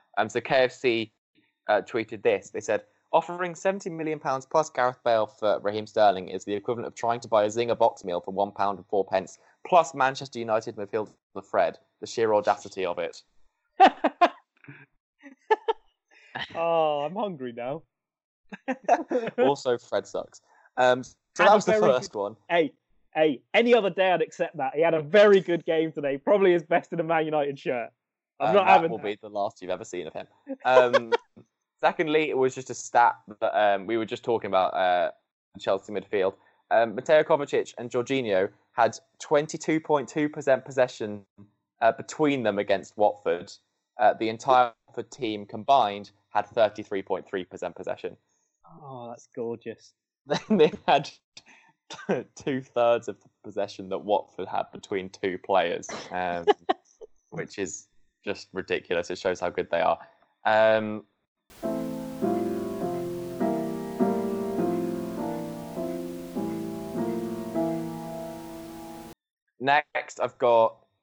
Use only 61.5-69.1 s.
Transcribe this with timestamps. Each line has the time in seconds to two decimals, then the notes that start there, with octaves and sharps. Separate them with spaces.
61.62 E3 A3 C4 E4
62.22 A2 G3 C4 F4
62.81 C3 F3 C4 F4
63.40 E3 G3 A#3 E4
63.99 A2 G3 A#3 E4
64.58 A2 F3 C4 F4
65.17 E3 A#3 D4
65.76 F3 C4 E4
66.36 A2 E3 G3
66.95 A2 F3 A#3
67.54 E3 A#3 E4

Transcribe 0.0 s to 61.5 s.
Um, so KFC uh, tweeted this. They said, offering 70 million pounds plus Gareth Bale for Raheem Sterling is the equivalent of trying to buy a Zinger box meal for one pound and four pence, plus Manchester United midfield. midfielder Fred. The sheer audacity of it. oh, I'm hungry now. also, Fred sucks. Um, so And that was the first one. Hey, hey, any other day I'd accept that. He had a very good game today. Probably his best in a Man United shirt. I'm Um, not that having will that. be the last you've ever seen of him. Um, secondly, it was just a stat that um, we were just talking about uh, Chelsea midfield. Um, Mateo Kovacic and Jorginho had 22.2% possession uh, between them against Watford. Uh, the entire Watford team combined had 33.3% possession. Oh, that's gorgeous. Then they had two thirds of the possession that Watford had between two players, um, which is just ridiculous. It shows how good they are. Um,